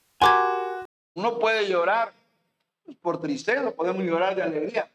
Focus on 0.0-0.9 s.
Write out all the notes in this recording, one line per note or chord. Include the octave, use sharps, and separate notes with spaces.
F#4 G4 A#4 G#5 C6 D6 G#6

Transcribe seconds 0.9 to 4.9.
Uno puede llorar pues, por tristeza, podemos llorar de alegría,